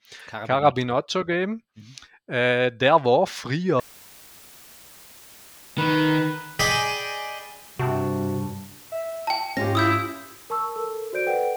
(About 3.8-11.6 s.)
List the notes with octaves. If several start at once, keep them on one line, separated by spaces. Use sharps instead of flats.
D#3 B4
G#4 D5 D#5 G5 B5
G2 C3 F#4 A5
E5
G5 A5
G#2 C#4 F4 G4 A#6
E4 D#6 E6 G6
A#4 A5 C#6 E6
A4 A#4
F#4 C5 D5 G6 D7
A4 B4 D5 F#5 G5